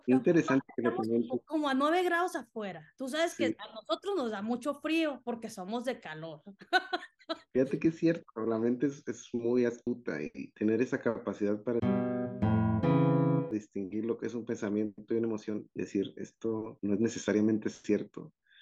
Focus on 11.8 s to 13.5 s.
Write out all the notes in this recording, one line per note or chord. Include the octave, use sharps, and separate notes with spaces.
B2 G3
F2 A2
C#3 E3 C4